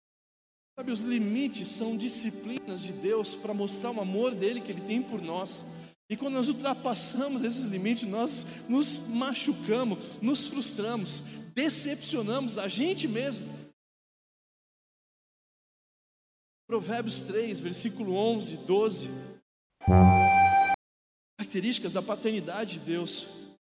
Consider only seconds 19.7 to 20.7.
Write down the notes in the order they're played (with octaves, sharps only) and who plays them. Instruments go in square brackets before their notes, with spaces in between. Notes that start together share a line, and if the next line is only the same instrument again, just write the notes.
[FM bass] F#2 [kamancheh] G5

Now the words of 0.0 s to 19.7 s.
Sabe, os limites são disciplinas de Deus para mostrar o amor dele que ele tem por nós. E quando nós ultrapassamos esses limites, nós nos machucamos, nos frustramos, decepcionamos a gente mesmo. Provérbios 3, versículo 11, 12.